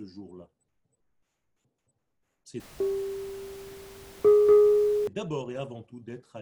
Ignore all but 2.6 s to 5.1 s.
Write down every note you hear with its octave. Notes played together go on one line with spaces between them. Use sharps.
G4
G#4
G#4